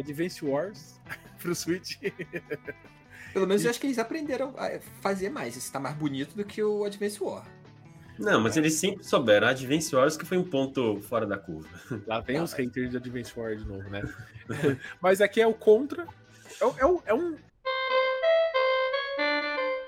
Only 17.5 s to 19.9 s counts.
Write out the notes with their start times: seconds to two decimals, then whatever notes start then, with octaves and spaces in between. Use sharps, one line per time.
17.66 C5
17.90 C5
18.23 E5
18.54 C5
18.93 C#5
19.18 D4
19.41 D4
19.57 C5